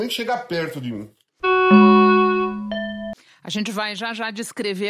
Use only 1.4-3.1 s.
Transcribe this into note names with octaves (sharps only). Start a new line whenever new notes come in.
F#4
G#3 B5
E5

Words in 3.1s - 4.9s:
A gente vai já já descrever